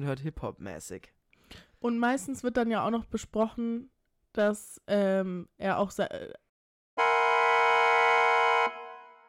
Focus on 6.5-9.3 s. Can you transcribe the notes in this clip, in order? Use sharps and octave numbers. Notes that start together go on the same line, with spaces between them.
A#4 E5 F#5 G#5 B5 C6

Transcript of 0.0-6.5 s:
und hört Hip-Hop mäßig. Und meistens wird dann ja auch noch besprochen, dass ähm, er auch äh,